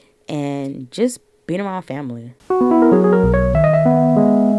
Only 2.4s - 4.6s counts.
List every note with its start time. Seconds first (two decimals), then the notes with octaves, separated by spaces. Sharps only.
2.50 F#4
2.61 B3
2.71 E4
2.82 A#4
2.92 F#3 G#4
3.04 G#4
3.13 A#4
3.23 B1
3.34 C#5
3.54 D#3 E5
3.64 D#5
3.73 E5
3.86 B3
4.16 G#3